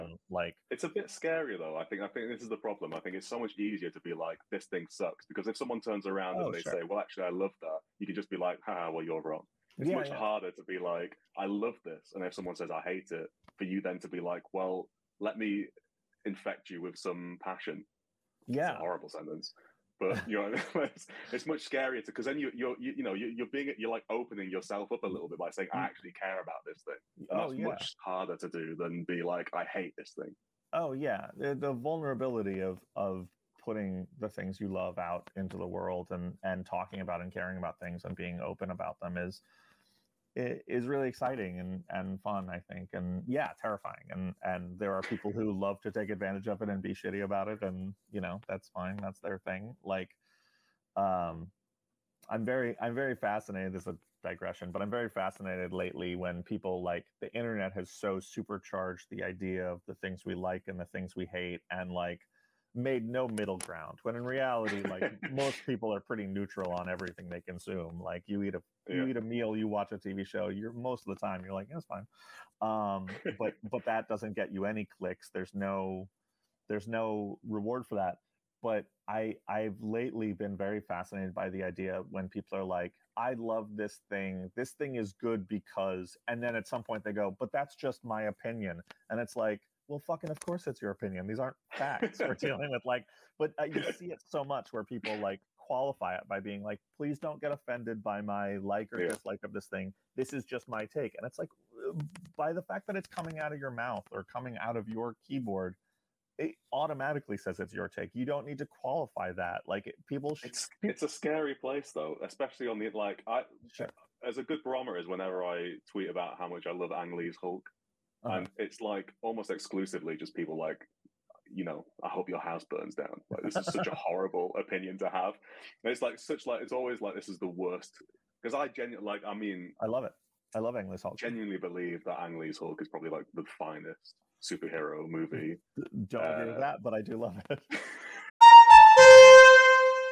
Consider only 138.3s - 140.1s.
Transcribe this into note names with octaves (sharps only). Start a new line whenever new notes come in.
A#5
A5
C5